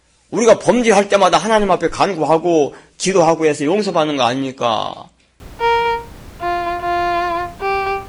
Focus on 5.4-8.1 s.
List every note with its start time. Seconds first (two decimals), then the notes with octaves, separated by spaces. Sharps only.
5.60 A#4
6.41 F4
6.81 F4
7.61 G4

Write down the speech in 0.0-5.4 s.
우리가 범죄할 때마다 하나님 앞에 간구하고 기도하고 해서 용서받는 거 아닙니까?